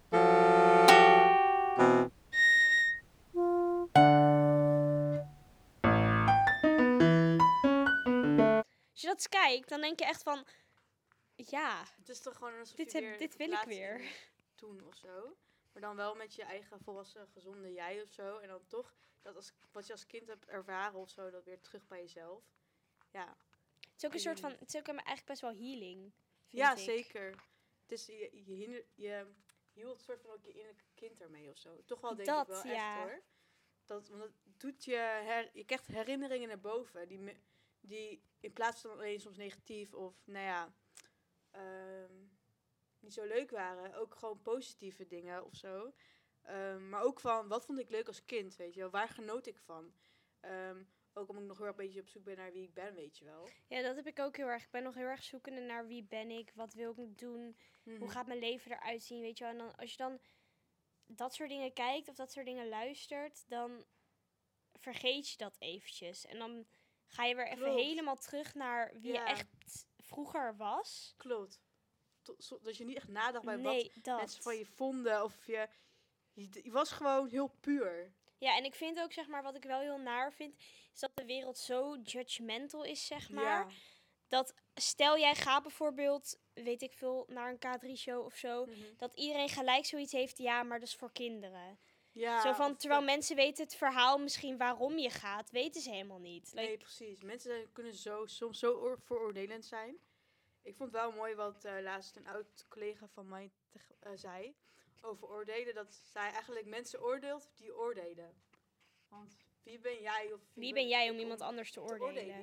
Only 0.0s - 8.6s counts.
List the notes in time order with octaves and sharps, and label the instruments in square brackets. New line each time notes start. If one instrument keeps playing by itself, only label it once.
[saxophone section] F3 F#3 A4
[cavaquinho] F#4 G4
[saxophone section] B2 E3 C4
[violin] A#6
[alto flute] F4
[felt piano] D3 [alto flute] D5 [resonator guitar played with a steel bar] F#5
[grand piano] A1
G5
A6
D#4
B3
E3
B5
C#4
F#6
B3
D3
A3